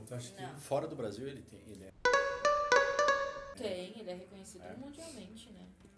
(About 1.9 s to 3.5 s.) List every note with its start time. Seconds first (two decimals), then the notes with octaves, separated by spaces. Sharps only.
2.05 B4
2.13 C#5
2.45 D5
2.72 B4
2.76 C#5
2.99 D5
3.08 C#5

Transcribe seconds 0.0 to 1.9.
Tu acha que... Não. Fora do Brasil ele tem. Ele é...